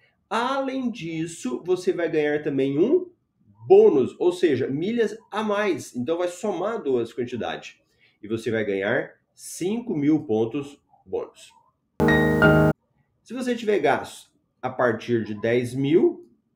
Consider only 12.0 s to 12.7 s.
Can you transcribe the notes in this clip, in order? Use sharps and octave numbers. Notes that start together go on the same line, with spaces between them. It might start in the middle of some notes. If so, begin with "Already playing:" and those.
Already playing: D#2 D#3 G#3
A#6
D#2 D#3 G#3 F6